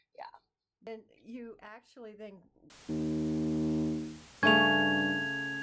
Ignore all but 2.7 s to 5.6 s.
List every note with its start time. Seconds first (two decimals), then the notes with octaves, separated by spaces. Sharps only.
2.89 D#2
4.43 G2 C#3 A3 C#4 G#6 F7